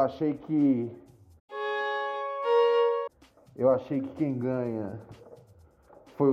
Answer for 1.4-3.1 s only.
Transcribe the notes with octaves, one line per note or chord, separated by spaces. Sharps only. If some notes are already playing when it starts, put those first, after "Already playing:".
G#4 C#5
A#4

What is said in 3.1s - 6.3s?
eu achei que quem ganha foi